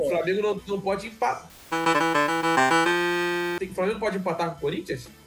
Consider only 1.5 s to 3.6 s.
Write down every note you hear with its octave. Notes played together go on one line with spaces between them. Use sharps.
E3
E3
D3
E3
D3
E3
E3
C3
E3
F3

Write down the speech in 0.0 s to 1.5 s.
O Flamengo não, não pode empatar.